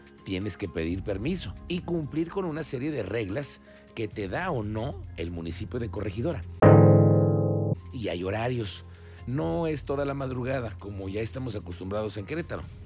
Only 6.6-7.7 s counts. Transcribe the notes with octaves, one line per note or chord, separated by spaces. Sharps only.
G#2 D3 E3 C4 D#5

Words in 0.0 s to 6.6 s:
tienes que pedir permiso y cumplir con una serie de reglas que te da o no el municipio de Corregidora.